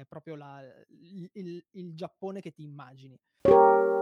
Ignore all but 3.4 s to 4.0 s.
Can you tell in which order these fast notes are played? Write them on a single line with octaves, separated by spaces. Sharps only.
C#5 G4 A#4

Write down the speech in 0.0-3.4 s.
proprio la, il, il, il, Giappone che ti immagini,